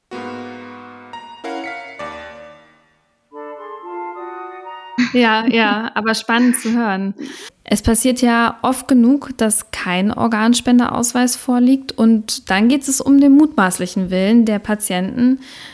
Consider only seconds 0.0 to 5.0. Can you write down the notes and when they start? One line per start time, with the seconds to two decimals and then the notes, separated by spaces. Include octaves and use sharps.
0.11 G#2 A#3 B3 F#4
1.13 A#5
1.44 C#4 E4 A#4 F5 F#5
1.64 F5 B6 C#7
1.99 D#2 D5
3.31 D4 A4 B5
3.56 G#4 C6
3.82 F4 A5
4.15 F#4 D5 D#6
4.65 A#5